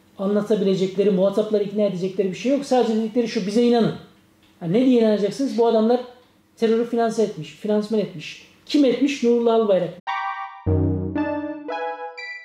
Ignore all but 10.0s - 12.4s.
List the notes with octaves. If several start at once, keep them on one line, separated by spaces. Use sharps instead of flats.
G5 A#5 B5 C#6 D6
F#2 D#3
D4 D#4 A5
B4 E5 G#5
B6 D7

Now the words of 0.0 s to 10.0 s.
anlatabilecekleri, muhatapları ikna edecekleri bir şey yok. Sadece dedikleri şu bize inanın. Ha, ne diye inanacaksınız? Bu adamlar terörü finanse etmiş, finansman etmiş. Kim etmiş? Nurullah Albayrak.